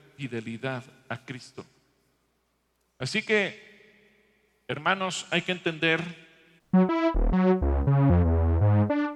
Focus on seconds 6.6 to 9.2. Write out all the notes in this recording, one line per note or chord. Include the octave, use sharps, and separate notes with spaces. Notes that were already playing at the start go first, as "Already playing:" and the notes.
F#3
E4
D#1
F#3
C#2
C#3
F2
E2
G#2
D4